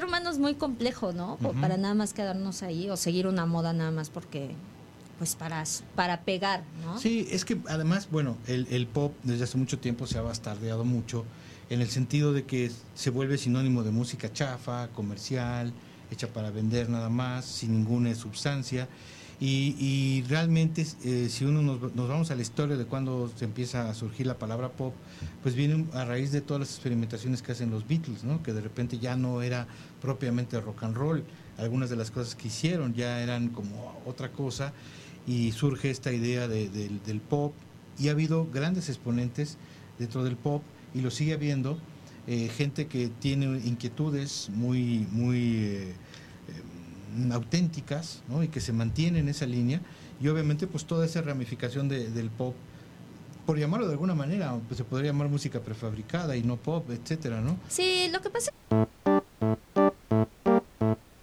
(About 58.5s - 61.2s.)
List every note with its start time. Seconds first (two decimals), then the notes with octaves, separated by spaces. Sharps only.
58.71 A2
59.06 G3 D4
59.42 A2
59.76 G3 D4
60.11 A2
60.46 G3 A#3
60.81 A2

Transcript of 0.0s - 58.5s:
humano es muy complejo, ¿no? Para nada más quedarnos ahí o seguir una moda nada más porque pues para, para pegar, ¿no? Sí, es que además, bueno, el, el pop desde hace mucho tiempo se ha bastardeado mucho en el sentido de que se vuelve sinónimo de música chafa, comercial, hecha para vender nada más, sin ninguna sustancia. Y, realmente, eh, si uno nos, nos, vamos a la historia de cuando se empieza a surgir la palabra pop, pues viene a raíz de todas las experimentaciones que hacen los Beatles, ¿no? que de repente ya no era propiamente rock and roll. Algunas de las cosas que hicieron ya eran como otra cosa y surge esta idea del pop. Y ha habido grandes exponentes dentro del pop y lo sigue habiendo. Eh, gente que tiene inquietudes muy, muy eh, auténticas ¿no? y que se mantiene en esa línea y obviamente pues toda esa ramificación del pop por llamarlo de alguna manera, pues se podría llamar música prefabricada y no pop, etcétera, ¿no? Sí, lo que pasa